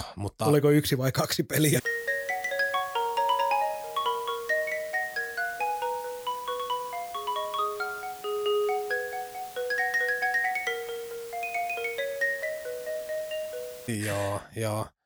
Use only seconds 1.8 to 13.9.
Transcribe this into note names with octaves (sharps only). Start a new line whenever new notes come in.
A#4 A#6
C#5 A#6
F#5 B6
B6
C#5
G#6
F#5 C#6
A#4 A#5
C#5 A#5
B5
C#5 A#5
G#5
D#5
A#4
C#6
A#4 B5
A#4 C#6
D#5 A#6
C#7
D#5 B6
F#5 A#6
A#4 G#6
F5 F#6
B4 G#5
B4 A#5
B4
B4 B5
B4 C#6
C#6
B4 B5
F5
G#4 C#6
B5
D#5 C#6
C#6
G#4 D#6
F#5 F6
F#5
G#4
G#4
F#5
B4 G#6
F#5
F#5
B4
G#6
F#5 A#6
A#6
B4
G#6
F#5 G#6
A#6
F#5 B6
C#7
A#4 B6
A#4
A#4
F5
D#7
F5 C#7
D#7
A#4
C#7
C#5 B6
C#5 A#6
D#5 B6
B4
D#5
D#5
D#5 F7
B4